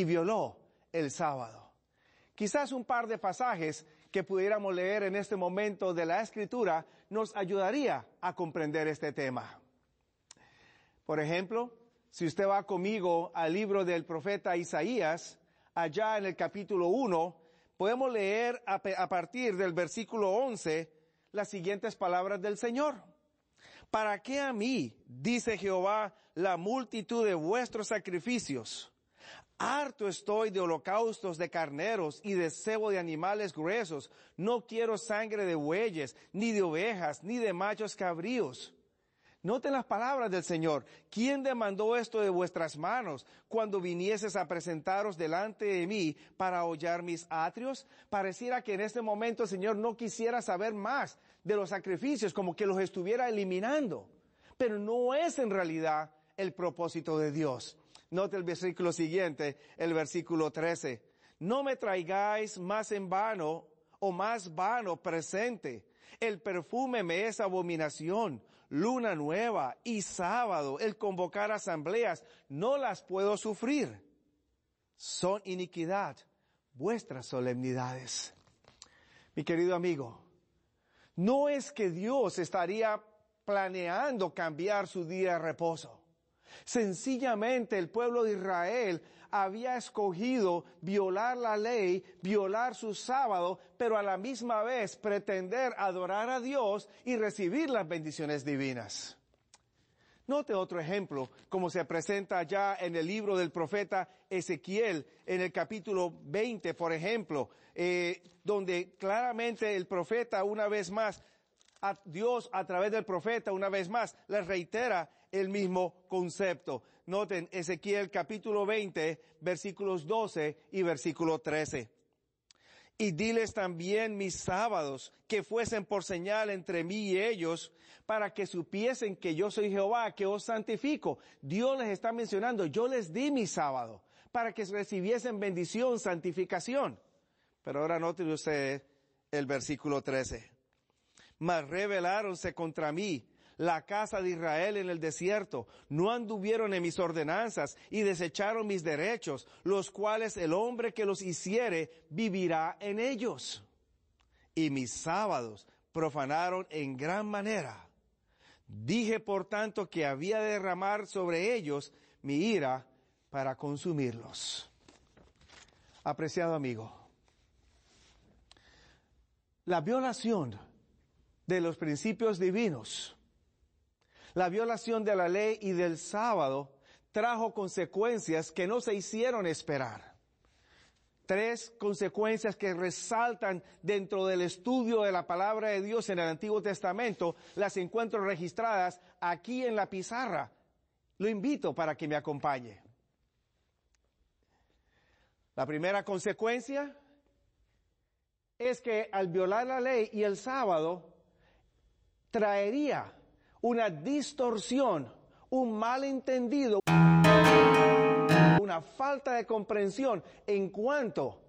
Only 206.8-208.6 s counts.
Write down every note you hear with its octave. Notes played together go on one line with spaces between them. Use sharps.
E2
D#4 E4 A4 C5 D#5 E5
D#3 A3 C4 C#4
D#5
D#3 E3 F#3